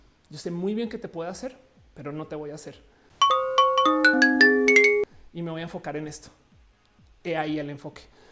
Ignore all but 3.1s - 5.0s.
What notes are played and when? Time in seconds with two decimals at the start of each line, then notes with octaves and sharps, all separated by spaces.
3.22 C#6
3.30 C5 D#6
3.58 C5 C#6
3.78 C#6
3.86 D#4 D#6
4.05 F#6
4.13 C4
4.22 G#6
4.40 G#4 A6
4.68 G#4 C#7
4.76 C7
4.84 C#7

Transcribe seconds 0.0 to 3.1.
yo sé muy bien que te puedo hacer, pero no te voy a hacer